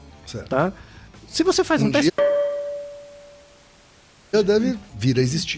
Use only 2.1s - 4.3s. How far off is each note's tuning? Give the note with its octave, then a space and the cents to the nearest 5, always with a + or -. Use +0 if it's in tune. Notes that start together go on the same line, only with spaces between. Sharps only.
D5 -30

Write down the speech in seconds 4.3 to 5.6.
dia deve vir a existir.